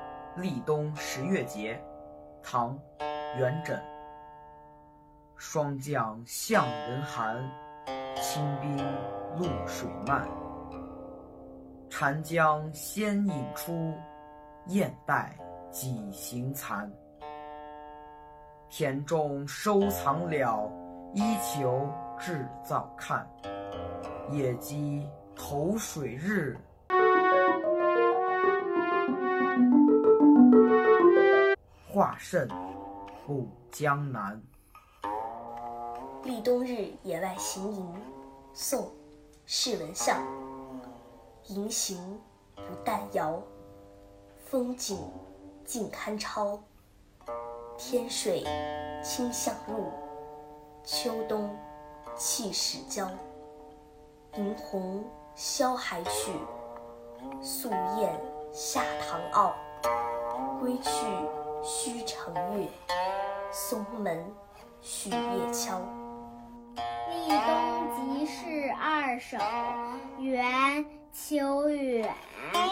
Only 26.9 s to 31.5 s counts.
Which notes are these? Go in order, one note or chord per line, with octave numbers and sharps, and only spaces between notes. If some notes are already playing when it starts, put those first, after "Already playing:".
Already playing: F#4
A4
E4
C#5
E4
F4 D#5
D#5
A#4
F#4 F#5
F#5
G4
F4 G4
E4
G4
C4 F#4
C4
C4
B3
D4
A4
A4
D4
B3
F#4 A4
A4
A4
F4 G4
C5
E5